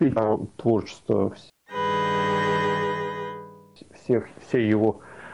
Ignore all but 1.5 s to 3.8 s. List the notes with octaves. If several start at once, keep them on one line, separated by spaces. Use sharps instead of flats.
G2 D#3 G#4 B4 G6 A#6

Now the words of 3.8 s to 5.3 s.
всех, всей его а,